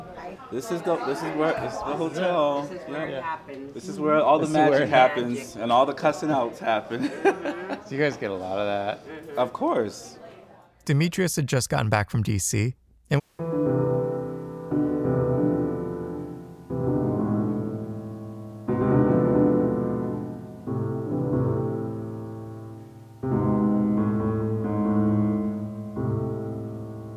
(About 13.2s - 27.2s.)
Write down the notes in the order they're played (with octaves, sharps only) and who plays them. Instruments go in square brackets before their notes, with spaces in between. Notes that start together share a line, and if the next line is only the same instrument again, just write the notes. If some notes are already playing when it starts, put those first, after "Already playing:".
[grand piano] E3
D3
C3 E3
B2 D3
C3 E3
D3 F3
C3 E3
C3
B2 D3
G#2
A2
G#2 B2
C3
B2 D3
F3
C3 E3
B2 D3
A2 C3
D3
C3 E3
D3
A2 C3
C3
G#2 B2
A2
A2
A2
G#2
A2
A2
A2 C3